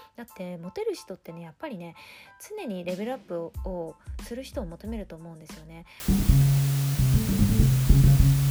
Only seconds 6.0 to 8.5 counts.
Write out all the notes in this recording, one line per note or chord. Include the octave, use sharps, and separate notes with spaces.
F#3
E3
C#3
C3
A2
F#2
G#2
A2
C3
C#3
C#3
C#3